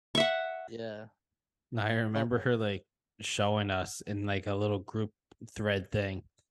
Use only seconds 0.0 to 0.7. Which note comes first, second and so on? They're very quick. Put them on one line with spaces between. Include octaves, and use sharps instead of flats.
C#6 E5 F#5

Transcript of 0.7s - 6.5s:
yeah. No, I remember her like showing us in like a little group thread thing.